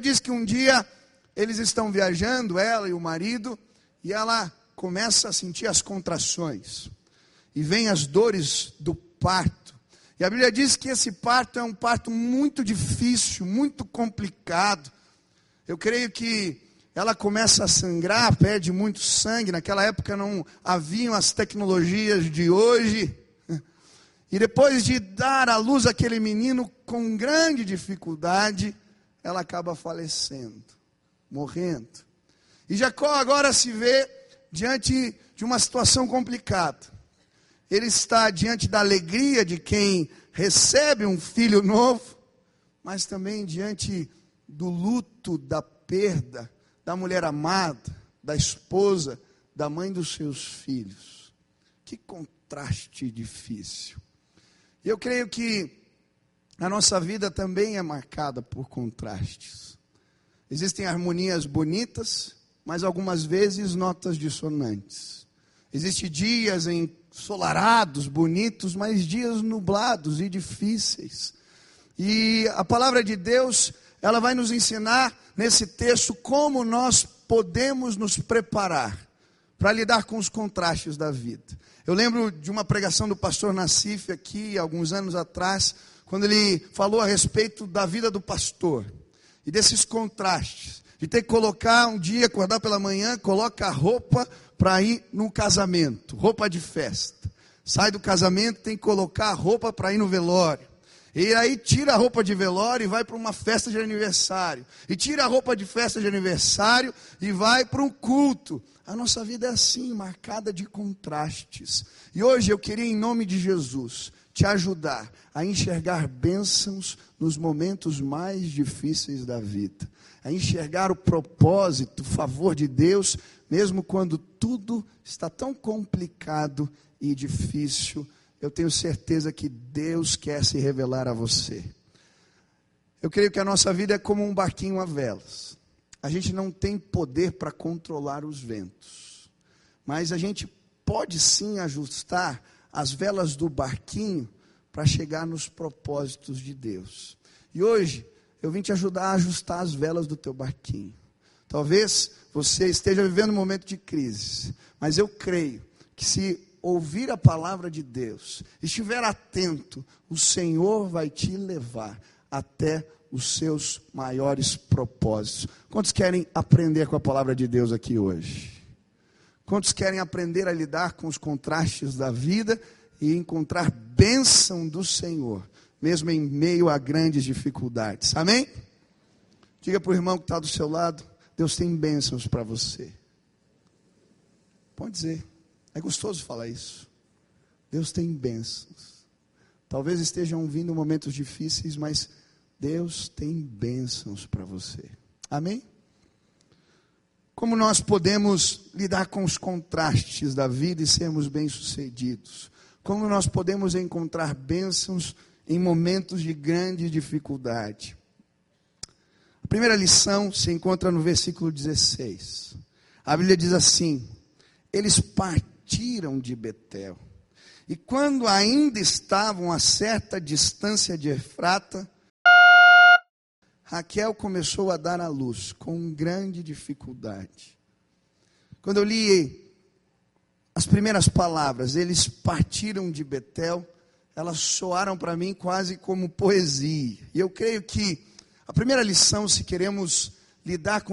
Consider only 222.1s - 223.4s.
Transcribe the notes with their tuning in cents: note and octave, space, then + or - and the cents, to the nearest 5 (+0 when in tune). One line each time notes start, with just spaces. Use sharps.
F5 +30